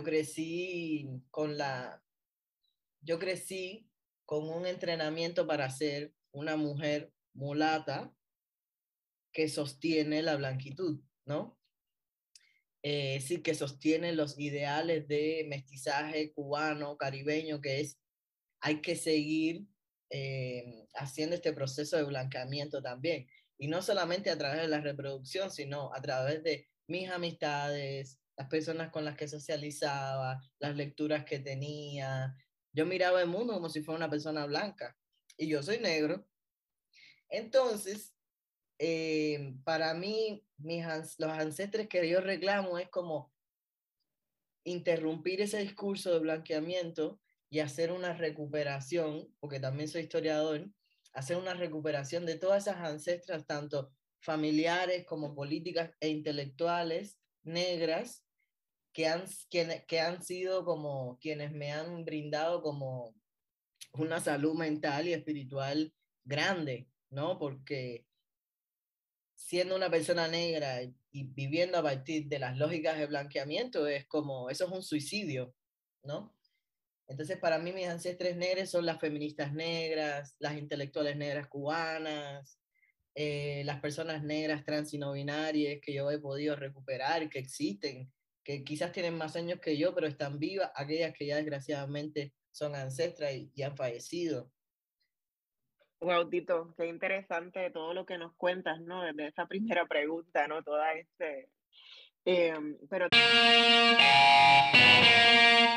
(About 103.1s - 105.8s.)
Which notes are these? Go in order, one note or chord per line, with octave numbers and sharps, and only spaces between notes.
A#3
F5 G#5
G#2 B3
A#3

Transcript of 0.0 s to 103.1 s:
crecí con la, yo crecí con un entrenamiento para ser una mujer mulata que sostiene la blanquitud, ¿no? Eh, sí, que sostiene los ideales de mestizaje cubano, caribeño, que es, hay que seguir eh, haciendo este proceso de blanqueamiento también. Y no solamente a través de la reproducción, sino a través de mis amistades, las personas con las que socializaba, las lecturas que tenía. Yo miraba el mundo como si fuera una persona blanca y yo soy negro. Entonces, eh, para mí, mis, los ancestres que yo reclamo es como interrumpir ese discurso de blanqueamiento y hacer una recuperación, porque también soy historiador, hacer una recuperación de todas esas ancestras, tanto familiares como políticas e intelectuales negras, que han, que han sido como quienes me han brindado como una salud mental y espiritual grande, ¿no? Porque siendo una persona negra y viviendo a partir de las lógicas de blanqueamiento, es como, eso es un suicidio, ¿no? Entonces, para mí, mis ancestres negros son las feministas negras, las intelectuales negras cubanas, eh, las personas negras trans y no binarias que yo he podido recuperar, que existen, que quizás tienen más años que yo, pero están vivas, aquellas que ya desgraciadamente son ancestras y, han fallecido. Wow, qué interesante todo lo que nos cuentas, ¿no? Desde esa primera pregunta, ¿no? Toda este... Em, pero